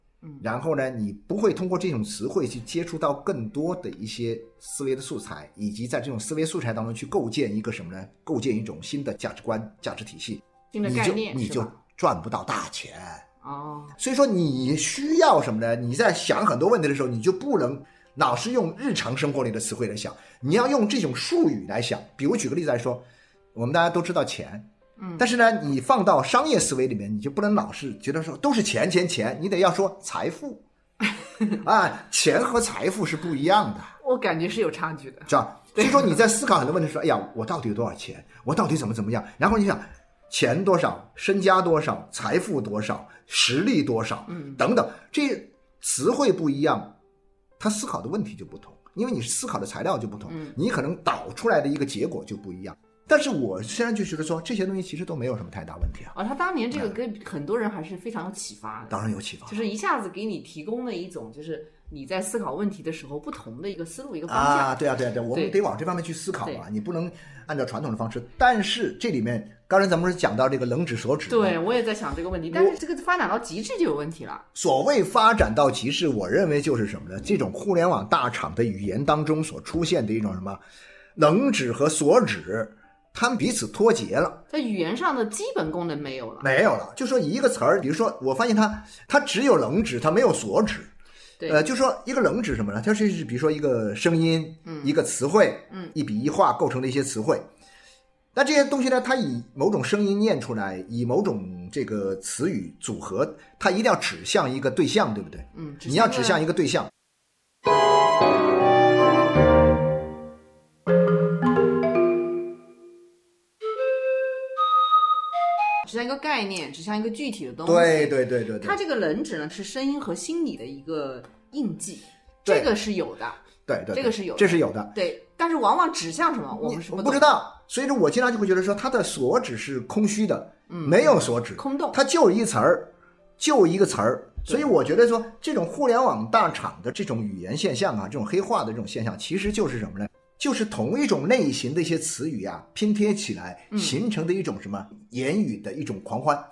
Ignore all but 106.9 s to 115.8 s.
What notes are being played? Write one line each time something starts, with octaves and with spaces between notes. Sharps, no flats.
D#2 D3 G#4 B4 E5 G#5 B5 C6
G2 C#4 D#4 F#4 G4 C#5 D#5
B2 D#3 D5 G5
C4 E4 A4 C6
D#2 A#3 G4 C5
F3 G#4 C5
E3 G#4
B3 G#4 C6
G4 A#4
E5
F4
A4
C5
D#6
F5
G#5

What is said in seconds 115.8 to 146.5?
指向一个概念，指向一个具体的东西。对对对对对它，这个冷指呢是声音和心理的一个印记，这个是有的。对对，这个是有的这是有的。对，但是往往指向什么，我们不懂不知道，所以说我经常就会觉得说，它的所指是空虚的，没有所指，空洞。它就一词儿，就一个词儿。所以我觉得说，这种互联网大厂的这种语言现象啊，这种黑化的这种现象，其实就是什么呢？就是同一种类型的一些词语啊，拼贴起来形成的一种什么言语的一种狂欢。